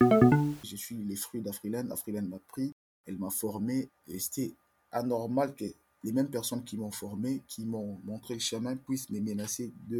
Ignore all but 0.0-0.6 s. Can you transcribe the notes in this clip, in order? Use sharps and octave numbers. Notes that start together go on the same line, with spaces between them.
B2
A3
B2
D3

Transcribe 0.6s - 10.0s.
Je suis les fruits d'Afriland. Afriland m'a pris, elle m'a formé. Et c'était anormal que les mêmes personnes qui m'ont formé, qui m'ont montré le chemin, puissent me menacer de